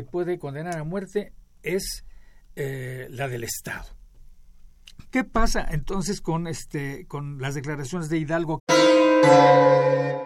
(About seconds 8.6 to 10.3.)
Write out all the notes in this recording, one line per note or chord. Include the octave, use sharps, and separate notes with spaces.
D#4 E4 A#4 C5
C#3 B4